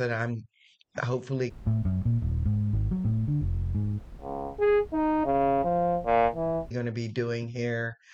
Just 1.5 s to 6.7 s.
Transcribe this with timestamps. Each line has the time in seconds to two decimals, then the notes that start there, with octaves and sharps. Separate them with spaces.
1.67 A2
1.85 F#2
2.05 A#2
2.22 D#1
2.45 G#2
2.73 G#1
2.91 F#3
3.04 A2
3.28 D3
3.41 F1
3.75 G#2
4.21 C#2
4.59 G#4
4.93 D#4
5.25 C#3
5.64 F3
6.05 A#2
6.35 E3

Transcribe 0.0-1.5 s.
that I'm hopefully